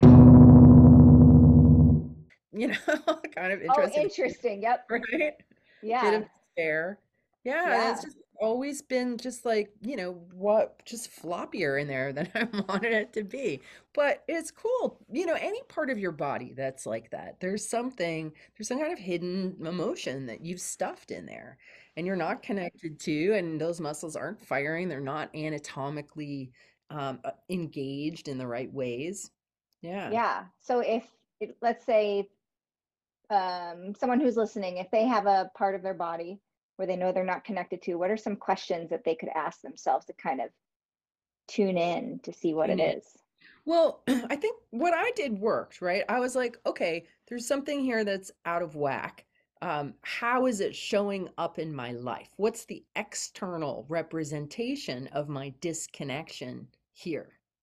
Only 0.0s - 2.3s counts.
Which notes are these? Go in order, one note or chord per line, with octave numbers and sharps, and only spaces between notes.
G1 D#2 B2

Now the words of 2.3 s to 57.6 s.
you know, kind of interesting. Oh, interesting. Yep. right? Yeah. despair. Yeah, it's just always been just like, you know, what, just floppier in there than I wanted it to be. But it's cool. You know, any part of your body that's like that, there's something, there's some kind of hidden emotion that you've stuffed in there and you're not connected to, and those muscles aren't firing, they're not anatomically um, uh, engaged in the right ways. Yeah. Yeah. So if, if let's say um, someone who's listening, if they have a part of their body where they know they're not connected to, what are some questions that they could ask themselves to kind of tune in to see what it in. Well, I think what I did worked, right? I was like, okay, there's something here that's out of whack. Um, how is it showing up in my life? What's the external representation of my disconnection here?